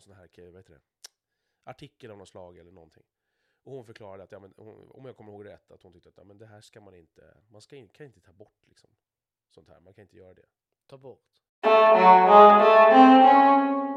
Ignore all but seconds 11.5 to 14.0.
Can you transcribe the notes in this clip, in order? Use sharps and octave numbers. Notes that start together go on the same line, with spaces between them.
A3
F#3
G#3
A3
C4
C#4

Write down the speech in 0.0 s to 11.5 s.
sån här... Vad heter det? Artikel av något slag eller någonting. Och hon förklarade att, ja, men, hon, om jag kommer ihåg rätt, att hon tyckte att ja, men det här ska man inte... Man ska in, kan inte ta bort liksom. Sånt här. Man kan inte göra det. Ta bort.